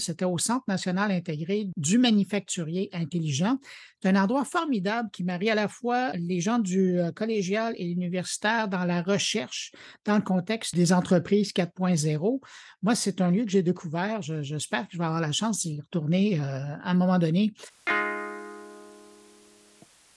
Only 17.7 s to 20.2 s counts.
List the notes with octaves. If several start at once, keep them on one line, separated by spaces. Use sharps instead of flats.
G#3 D#4 F4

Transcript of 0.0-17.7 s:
C'était au Centre national intégré du manufacturier intelligent. C'est un endroit formidable qui marie à la fois les gens du euh, collégial et l'universitaire dans la recherche, dans le contexte des entreprises 4.0. Moi, c'est un lieu que j'ai découvert. J'espère que je vais avoir la chance d'y retourner euh, à un moment donné